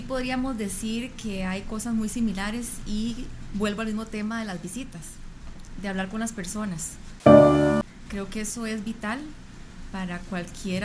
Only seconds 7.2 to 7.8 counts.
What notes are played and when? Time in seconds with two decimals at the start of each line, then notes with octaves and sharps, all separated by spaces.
7.26 D2 D5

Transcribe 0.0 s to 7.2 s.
podríamos decir que hay cosas muy similares y vuelvo al mismo tema de las visitas, de hablar con las personas.